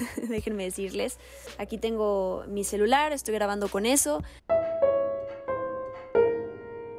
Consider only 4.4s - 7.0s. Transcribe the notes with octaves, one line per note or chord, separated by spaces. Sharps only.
E5
C#5
C5
A#4